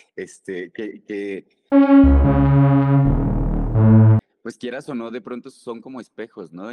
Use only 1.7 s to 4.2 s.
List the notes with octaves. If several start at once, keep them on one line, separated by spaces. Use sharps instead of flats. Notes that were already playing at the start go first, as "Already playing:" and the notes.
C#4
C#2
C#3
D#1
A2